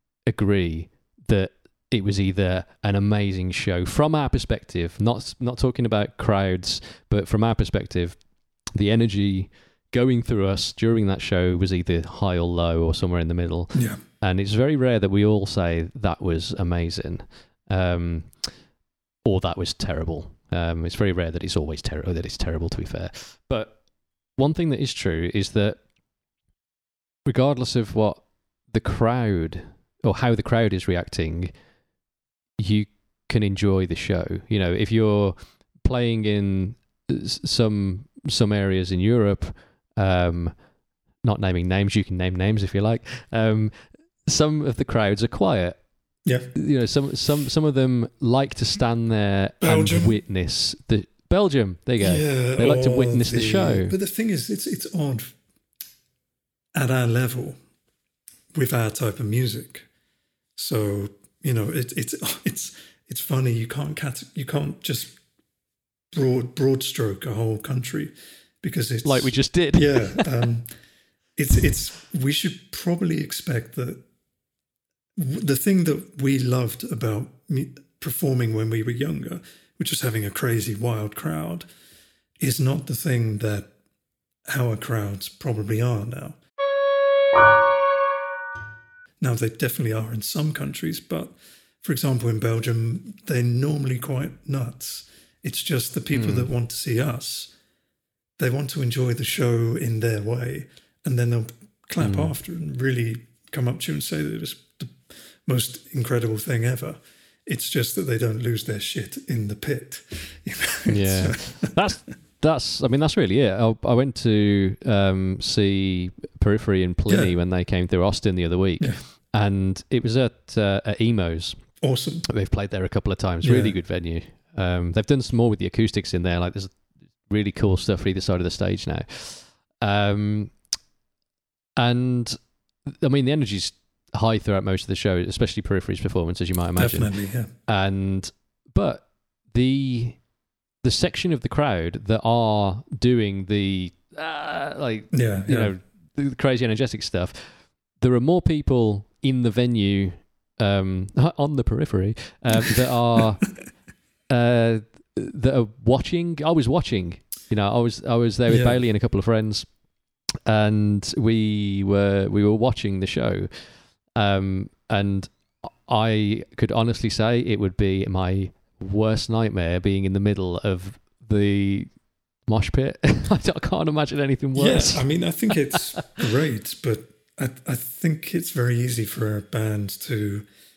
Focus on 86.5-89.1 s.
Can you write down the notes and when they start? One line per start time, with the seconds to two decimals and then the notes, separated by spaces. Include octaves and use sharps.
86.59 C#5
87.33 A#5 D6 F#6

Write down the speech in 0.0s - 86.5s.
agree that it was either an amazing show from our perspective not not talking about crowds but from our perspective the energy going through us during that show was either high or low or somewhere in the middle yeah. and it's very rare that we all say that was amazing um, or that was terrible. Um, it's very rare that it's always terrible. That it's terrible, to be fair. But one thing that is true is that regardless of what the crowd or how the crowd is reacting, you can enjoy the show. You know, if you're playing in some some areas in Europe, um, not naming names, you can name names if you like. Um, some of the crowds are quiet. Yeah. You know, some some some of them like to stand there Belgium. and witness the Belgium. There you go. Yeah, They like to witness the show. But the thing is, it's it's odd at our level with our type of music. So you know, it, it's it's it's funny. You can't cat, you can't just broad broad stroke a whole country because it's Like we just did. yeah. Um, it's it's we should probably expect that the thing that we loved about performing when we were younger, which was having a crazy wild crowd, is not the thing that our crowds probably are now.